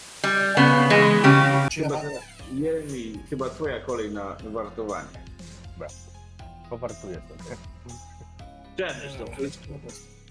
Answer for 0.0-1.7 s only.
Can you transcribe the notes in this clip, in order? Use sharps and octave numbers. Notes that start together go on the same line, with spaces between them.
G3
C#3 B3
E3 G#3
C#3 G4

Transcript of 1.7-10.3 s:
chyba, Jeremi, chyba twoja kolej na wartowanie. Dobra, powartuję sobie. Cześć, to